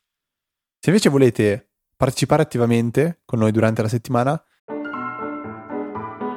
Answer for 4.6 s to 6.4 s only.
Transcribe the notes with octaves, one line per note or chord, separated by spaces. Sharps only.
A3 D4
F6
B2 C6 E6
A3 D4
A2
G#3 B3 D4
A2 B5 D6
G#3 B3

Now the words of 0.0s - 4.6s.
Se invece volete partecipare attivamente con noi durante la settimana